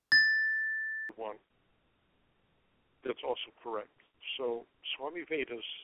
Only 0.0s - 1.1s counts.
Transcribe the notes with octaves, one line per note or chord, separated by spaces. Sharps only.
A6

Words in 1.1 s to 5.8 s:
one that's also correct. So, Swami Veda's